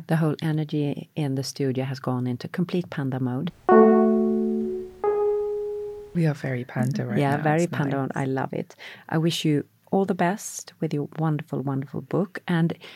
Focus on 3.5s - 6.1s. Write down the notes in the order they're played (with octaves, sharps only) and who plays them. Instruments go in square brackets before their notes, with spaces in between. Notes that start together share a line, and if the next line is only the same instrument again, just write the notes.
[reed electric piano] A3 F#4
G#4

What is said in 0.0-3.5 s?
The whole energy in the studio has gone into complete panda mode.